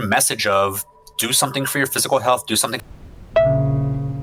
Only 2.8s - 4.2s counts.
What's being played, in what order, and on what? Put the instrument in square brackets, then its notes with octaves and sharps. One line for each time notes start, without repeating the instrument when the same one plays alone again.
[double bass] A#1 C#3 [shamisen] E5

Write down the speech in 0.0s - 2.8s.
message of do something for your physical health, do something